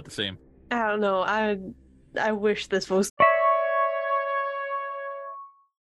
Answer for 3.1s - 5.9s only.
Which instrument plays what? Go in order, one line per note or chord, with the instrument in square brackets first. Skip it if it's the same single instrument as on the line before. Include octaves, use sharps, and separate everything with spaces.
[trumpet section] C#5 [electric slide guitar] D5 E5 [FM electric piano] C#6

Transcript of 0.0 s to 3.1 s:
the same. I don't know. I I wish this was